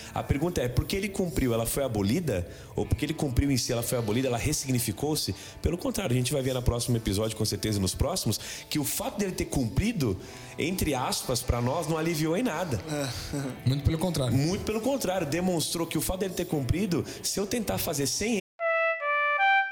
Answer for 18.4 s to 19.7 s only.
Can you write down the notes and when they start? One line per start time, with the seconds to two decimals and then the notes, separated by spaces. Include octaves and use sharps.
18.61 E5
19.02 D5
19.39 G5